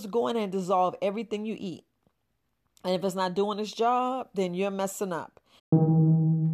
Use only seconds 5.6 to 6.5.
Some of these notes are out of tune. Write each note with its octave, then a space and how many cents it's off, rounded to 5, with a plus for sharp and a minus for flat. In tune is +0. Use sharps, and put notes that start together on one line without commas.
D#3 +45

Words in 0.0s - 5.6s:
to go in and dissolve everything you eat. And if it's not doing its job, then you're messing up.